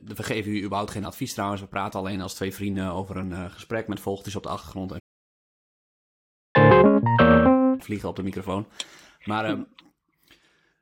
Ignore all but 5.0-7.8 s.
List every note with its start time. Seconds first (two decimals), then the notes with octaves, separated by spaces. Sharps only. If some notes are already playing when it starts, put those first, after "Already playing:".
6.55 A2 D3 A#4 C5 G#5 A6
6.70 C#2 F#3 F#4 G#4 C5
6.84 G#3 C#4
7.03 A#2 A#5
7.19 E2 A#3 C#5 D5 E6 G6
7.46 C4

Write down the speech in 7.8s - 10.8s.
vliegen op de microfoon. Maar. Um,